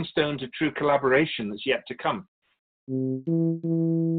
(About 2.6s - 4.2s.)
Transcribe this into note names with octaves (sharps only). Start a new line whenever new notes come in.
C3
E3
E3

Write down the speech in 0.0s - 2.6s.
stone to true collaboration that's yet to come.